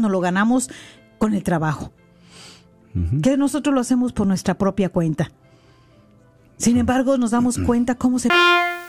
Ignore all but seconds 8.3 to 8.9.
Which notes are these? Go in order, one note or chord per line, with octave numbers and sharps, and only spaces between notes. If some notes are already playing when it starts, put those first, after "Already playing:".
Already playing: F4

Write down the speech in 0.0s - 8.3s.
no lo ganamos con el trabajo. Que nosotros lo hacemos por nuestra propia cuenta. Sin embargo, nos damos cuenta cómo se